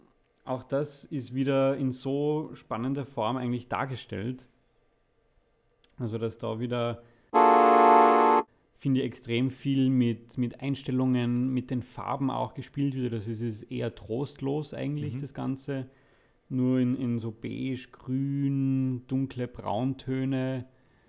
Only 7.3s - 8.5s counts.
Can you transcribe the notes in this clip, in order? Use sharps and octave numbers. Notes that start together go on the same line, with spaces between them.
A#3 D4 F4 F#4 G#4 A4